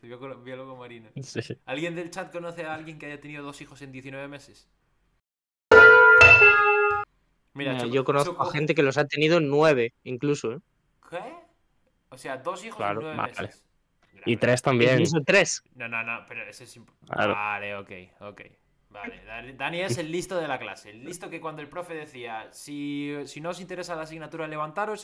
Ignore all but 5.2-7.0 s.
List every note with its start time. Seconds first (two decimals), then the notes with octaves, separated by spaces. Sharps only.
5.71 A4 B4 F6
6.21 E7
6.41 G#4